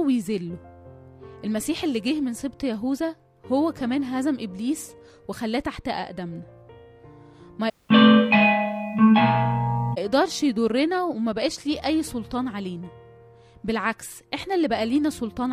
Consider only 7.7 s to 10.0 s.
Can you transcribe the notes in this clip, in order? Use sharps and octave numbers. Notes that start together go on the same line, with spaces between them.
A3 C4 B4 D5
G#3 E5 G#5
A3
B1 A#3 E5 G#5